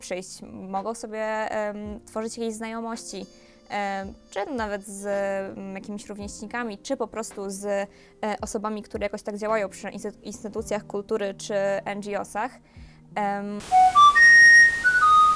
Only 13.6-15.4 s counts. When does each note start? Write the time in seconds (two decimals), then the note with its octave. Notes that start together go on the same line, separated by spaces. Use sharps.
13.72 F#5
13.95 D6
14.16 A#6
14.84 F#6
15.01 D#6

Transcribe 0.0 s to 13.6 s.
przyjść, mogą sobie tworzyć jakieś znajomości. em, Czy nawet z em, jakimiś rówieśnikami, czy po prostu z e, osobami, które jakoś tak działają przy instytu- instytucjach kultury czy NGO-sach.